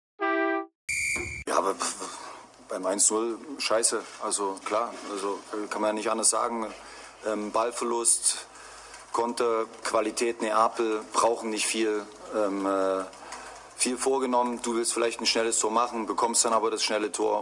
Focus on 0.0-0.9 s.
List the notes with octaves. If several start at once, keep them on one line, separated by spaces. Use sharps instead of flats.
E4 G4